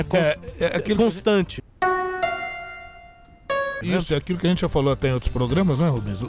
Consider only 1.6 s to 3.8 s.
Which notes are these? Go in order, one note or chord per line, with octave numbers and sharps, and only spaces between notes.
F#4
F5
C#5